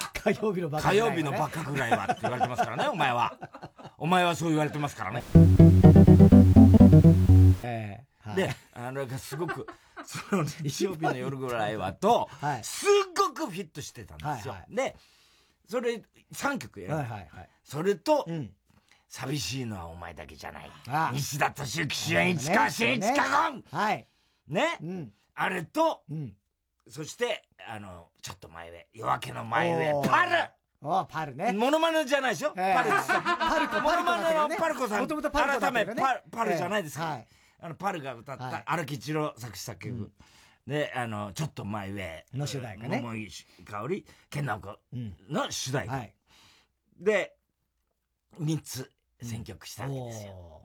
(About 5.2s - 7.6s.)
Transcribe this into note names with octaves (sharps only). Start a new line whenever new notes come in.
F#2 E3
F#2 E3
F#2 D#3 F#3
E3 G3
F#2 D#3 F#3
E3 G3
F#2 G3 B3
F#2 A3 C4
A3
F#2 G3 B3
D#3
F#2 E3
F#2